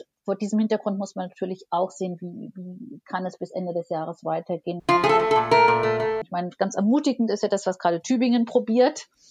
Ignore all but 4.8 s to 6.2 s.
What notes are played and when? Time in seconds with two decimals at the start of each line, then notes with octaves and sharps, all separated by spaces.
4.89 F3 F4
5.04 A3 G#4
5.09 A4
5.19 A3
5.31 A4
5.36 A#2
5.51 A3 A#4
5.68 A#2
5.83 A3
6.00 A3